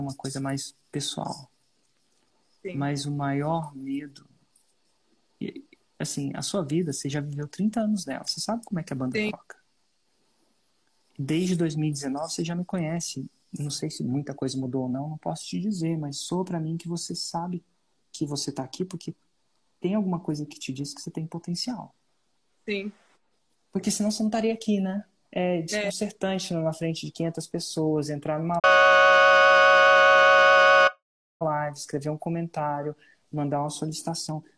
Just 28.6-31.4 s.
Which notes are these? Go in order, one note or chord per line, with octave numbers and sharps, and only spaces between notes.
C#5 D#5 F#5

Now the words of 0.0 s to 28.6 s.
uma coisa mais pessoal. Sim. Mas o maior medo, assim, a sua vida, você já viveu 30 anos dela, você sabe como é que a banda Sim. toca. Desde 2019 você já me conhece. Não sei se muita coisa mudou ou não, não posso te dizer, mas soa para mim que você sabe que você tá aqui porque tem alguma coisa que te diz que você tem potencial. Sim. Porque senão você não estaria aqui, né? é desconcertante é. na frente de 500 pessoas, entrar numa